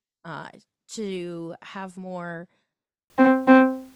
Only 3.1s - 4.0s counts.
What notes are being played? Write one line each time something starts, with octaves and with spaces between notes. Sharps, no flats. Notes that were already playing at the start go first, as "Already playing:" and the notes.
C4
C4